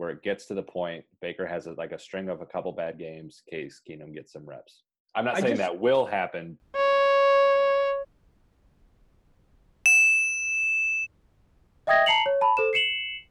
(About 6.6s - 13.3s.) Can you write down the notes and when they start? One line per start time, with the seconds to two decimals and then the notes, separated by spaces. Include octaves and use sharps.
6.76 C#5
9.86 E7
11.87 D#5 E5 G5 D#6 G#6 A#6
12.06 A5 A#5 C7 C#7 F7 F#7
12.26 C#5
12.41 A5 B5
12.57 A4 C5 E7
12.73 C7 C#7 E7 F#7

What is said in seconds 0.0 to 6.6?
where it gets to the point Baker has a, like a string of a couple bad games. Case Keenum gets some reps. I'm not saying just- that will happen,